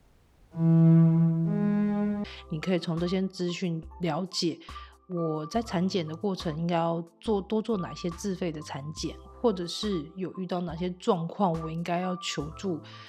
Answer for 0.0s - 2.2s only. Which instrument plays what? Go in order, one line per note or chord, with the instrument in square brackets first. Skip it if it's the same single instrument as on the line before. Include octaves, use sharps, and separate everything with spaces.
[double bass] E3
G#3